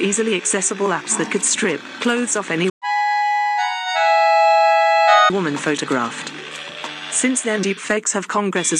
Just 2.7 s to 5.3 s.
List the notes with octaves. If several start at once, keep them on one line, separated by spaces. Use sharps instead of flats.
G#5 B5
F#5 A#5
A#5
E5 G#5
D#5 F#5